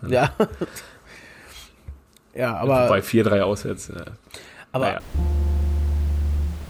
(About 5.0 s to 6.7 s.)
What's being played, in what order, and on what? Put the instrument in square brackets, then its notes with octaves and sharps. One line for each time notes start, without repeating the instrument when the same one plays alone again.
[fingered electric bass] D2 F3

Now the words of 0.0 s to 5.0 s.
Ja. ja, aber. Bei 4-3 auswärts. Ja. Aber Naja.